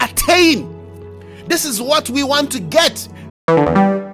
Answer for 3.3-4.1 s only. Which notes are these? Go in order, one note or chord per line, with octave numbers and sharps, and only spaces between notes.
E3
D3
E2
G3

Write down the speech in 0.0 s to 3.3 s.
attain. This is what we want to get